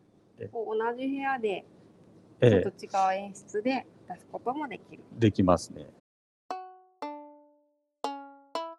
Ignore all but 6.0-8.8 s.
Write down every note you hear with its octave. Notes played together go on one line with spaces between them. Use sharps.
F#4
D4
C#4
E4